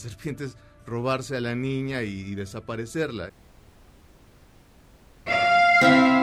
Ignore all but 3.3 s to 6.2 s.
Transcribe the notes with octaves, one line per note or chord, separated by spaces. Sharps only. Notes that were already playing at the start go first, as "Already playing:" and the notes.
F5
C4 E4 E5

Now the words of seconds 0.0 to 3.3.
serpientes robarse a la niña y, y desaparecerla.